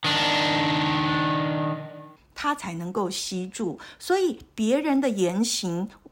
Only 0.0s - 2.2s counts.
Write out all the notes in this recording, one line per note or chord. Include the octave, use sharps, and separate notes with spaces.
D#3 D4